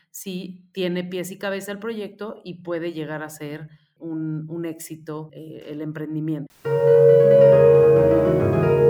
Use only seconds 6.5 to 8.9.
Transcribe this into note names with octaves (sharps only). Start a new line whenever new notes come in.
C#3 A#4
C#3
B4
C#3
E3 B4
G#3 C#5
B4
C#3 A#4
E2 G#4
C#3
G#4
C#3
E2 D#4
G#3 E4
E3 F#4
G#2 G#4
E3 G#4
A#4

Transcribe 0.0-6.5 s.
si tiene pies y cabeza el proyecto y puede llegar a ser un, éxito eh, el emprendimiento.